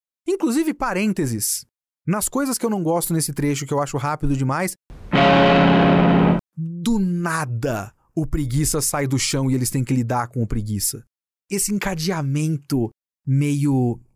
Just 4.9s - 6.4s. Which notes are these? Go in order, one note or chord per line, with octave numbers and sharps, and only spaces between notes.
F2 C#3 G#3 C#5 F5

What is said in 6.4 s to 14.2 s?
do nada o preguiça sai do chão e eles têm que lidar com o preguiça. Esse encadeamento meio